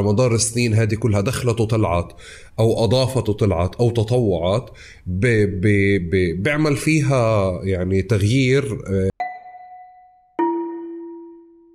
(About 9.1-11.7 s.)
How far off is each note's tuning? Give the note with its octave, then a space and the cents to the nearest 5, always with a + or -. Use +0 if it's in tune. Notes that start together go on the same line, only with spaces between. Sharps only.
F#5 -20
E4 +35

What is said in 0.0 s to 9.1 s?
مدار السنين هذه كلها دخلت وطلعت أو اضافت وطلعت أو تطوعت بيعمل فيها يعني تغيير